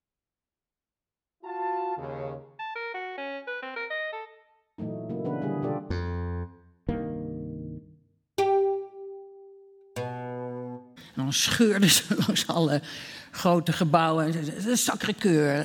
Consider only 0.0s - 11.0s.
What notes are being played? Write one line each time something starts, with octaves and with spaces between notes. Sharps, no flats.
F4 F#4 A5
D#2 C#3
A5
A#4
F#4
C#4
B4
C4
A#4
D#5
A4
A#2 E3 F#3 A3 D#4
C#3 F#3 A#3 E4
C#3 E3 B3 D4 B4
D3 G3 B3 D4 G#4
B2 B3 F4 G4 A4 D5
F2
C2 G2 D#3 A#3
G4
B2